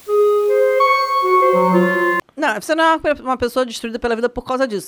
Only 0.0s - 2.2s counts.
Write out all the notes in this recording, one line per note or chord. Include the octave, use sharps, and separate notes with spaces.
G#4
C5
C#6
F#4
C5
F#3
F4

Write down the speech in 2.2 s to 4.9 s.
Não, você não é uma- uma pessoa destruída pela vida por causa disso.